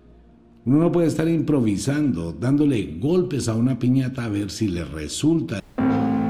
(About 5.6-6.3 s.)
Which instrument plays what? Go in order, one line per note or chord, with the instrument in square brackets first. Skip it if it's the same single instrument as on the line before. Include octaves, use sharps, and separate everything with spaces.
[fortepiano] C2 C3 [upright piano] A2 E3 A3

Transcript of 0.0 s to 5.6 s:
Uno no puede estar improvisando, dándole golpes a una piñata a ver si le resulta